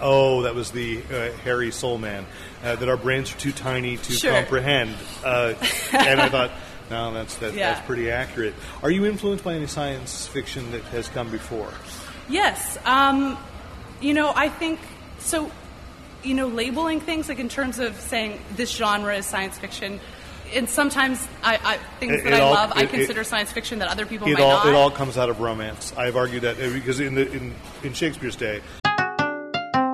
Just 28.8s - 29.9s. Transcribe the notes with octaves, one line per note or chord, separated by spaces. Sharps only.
G#4
F#4
D4
F5
C4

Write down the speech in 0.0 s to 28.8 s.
Oh, that was the uh, Harry Soul Man. Uh, that our brains are too tiny to Sure. comprehend. Uh, and I thought, no, that's that, Yeah. that's pretty accurate. Are you influenced by any science fiction that has come before? Yes. Um, you know, I think so. You know, labeling things like in terms of saying this genre is science fiction, and sometimes I, I things It- that it I all- love I it- it- consider science fiction that other people it might all not. it all comes out of romance. I've argued that because in the in, in Shakespeare's day,